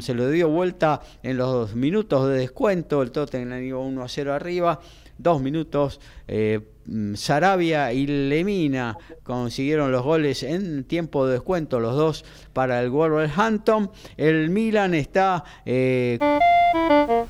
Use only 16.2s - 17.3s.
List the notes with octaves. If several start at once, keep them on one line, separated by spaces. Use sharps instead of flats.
D4
F5
E4
D4
A#3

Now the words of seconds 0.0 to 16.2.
se lo dio vuelta en los minutos de descuento, el Tottenham iba 1 a 0 arriba, dos minutos, eh, Sarabia y Lemina consiguieron los goles en tiempo de descuento, los dos para el Wolverhampton. El Milan está eh,